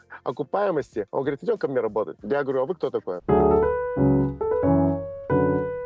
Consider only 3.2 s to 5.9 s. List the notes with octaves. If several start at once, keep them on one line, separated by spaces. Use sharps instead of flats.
D2 D3 F#3 G#4
G#4
A4
B4
C#2 C#3 F#3
A4
B4
F#2 E3 C#5
F#2 D3 F#3 B4